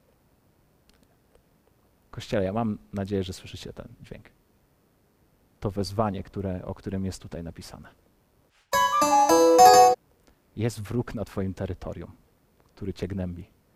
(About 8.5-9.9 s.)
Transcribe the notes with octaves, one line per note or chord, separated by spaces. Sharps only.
C#5 B5
D6
D4
G#5
E4 B4
F#4
G#4
F#4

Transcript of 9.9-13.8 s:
Jest wróg na Twoim terytorium, który Cię gnębi.